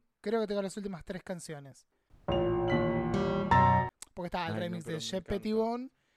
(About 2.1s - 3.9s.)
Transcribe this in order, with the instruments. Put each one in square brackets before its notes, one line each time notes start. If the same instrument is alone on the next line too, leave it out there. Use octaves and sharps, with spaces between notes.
[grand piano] A1 A#2 F7
[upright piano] D#2 B6 F#7
[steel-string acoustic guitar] G3
[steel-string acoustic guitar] F#2 B2 [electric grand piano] A#5 [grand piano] C6 E6 A6